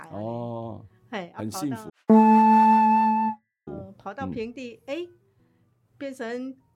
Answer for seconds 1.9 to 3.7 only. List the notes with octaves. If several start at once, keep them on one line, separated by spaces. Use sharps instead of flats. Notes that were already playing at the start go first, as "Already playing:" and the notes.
A3 A5